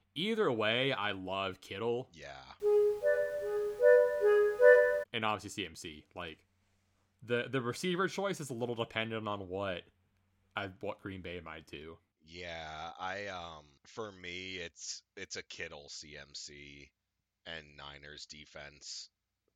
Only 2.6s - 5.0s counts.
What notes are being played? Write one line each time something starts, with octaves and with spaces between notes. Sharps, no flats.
G#4
B4 D5
G#4
B4 D5
G#4
B4 D5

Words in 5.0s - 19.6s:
and obviously CMC. Like the the receiver choice is a little dependent on what I what Green Bay might do. Yeah, I um for me it's it's a Kittle CMC and Niners defense